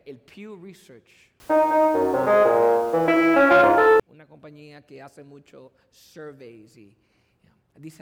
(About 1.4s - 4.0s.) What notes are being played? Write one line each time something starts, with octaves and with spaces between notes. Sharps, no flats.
D#4
D#4
F#2
C3
G#3
A#2
E3
E4
C#4
F4
G#2
A4